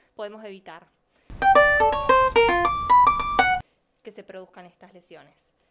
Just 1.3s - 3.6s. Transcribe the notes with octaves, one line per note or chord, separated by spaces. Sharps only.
G5
D5
A4
C#5
C5
A#4
F4
D6
B5
D6
D6
F#5